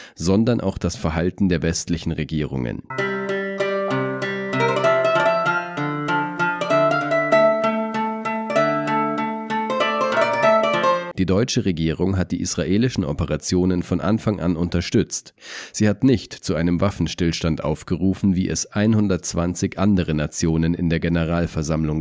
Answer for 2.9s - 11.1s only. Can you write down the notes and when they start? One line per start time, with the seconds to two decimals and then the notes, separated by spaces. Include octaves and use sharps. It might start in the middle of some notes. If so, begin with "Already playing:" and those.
Already playing: C3
2.98 G3
3.29 G3
3.60 G3 D5
3.90 C3
4.22 G3
4.53 C3
4.60 A#4
4.68 C5
4.76 D5
4.84 F3 E5
5.04 E5
5.15 F3 D5
5.26 E5
5.46 F3 F5
5.77 D3
6.08 F3
6.39 F3
6.61 D5
6.70 D3 E5
6.91 F5
7.01 D3
7.11 E5
7.32 A3 E5
7.64 A3
7.94 A3
8.25 A3
8.50 D5
8.56 D3 E5
8.87 A3
9.18 A3
9.50 A3
9.70 C5
9.80 A3 D5
10.01 C5
10.12 A#2 E5
10.21 D5
10.33 D5
10.42 A3 E5
10.63 D5
10.73 F3
10.83 C5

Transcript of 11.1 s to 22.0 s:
Die deutsche Regierung hat die israelischen Operationen von Anfang an unterstützt. Sie hat nicht zu einem Waffenstillstand aufgerufen, wie es 120 andere Nationen in der Generalversammlung